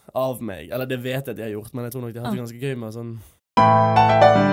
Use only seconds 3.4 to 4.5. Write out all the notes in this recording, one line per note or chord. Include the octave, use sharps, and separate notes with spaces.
A2 E3 A3 G5 B5
F#5 A5
E5 G5
D5 F#5
D3 G3